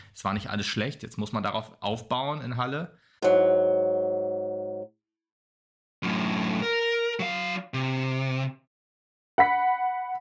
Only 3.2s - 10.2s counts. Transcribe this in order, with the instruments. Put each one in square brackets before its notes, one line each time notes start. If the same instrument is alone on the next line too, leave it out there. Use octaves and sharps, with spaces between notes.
[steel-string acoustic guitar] G#2 F#3
[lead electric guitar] F#2 A2
A#4
F#3 F5
C3
[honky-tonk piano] F#5 B5 B6